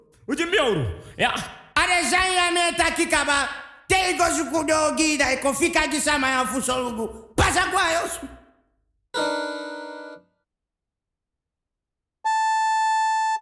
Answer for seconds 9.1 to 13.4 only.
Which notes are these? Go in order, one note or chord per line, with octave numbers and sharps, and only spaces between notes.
D4 D#4 A#4 B4
A5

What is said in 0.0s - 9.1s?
Uji mbiauru. Ja. Are zanya neta kikaba. Tego sukudo gida ikofika gisama ya fusolugu. Pasa kwa yosu.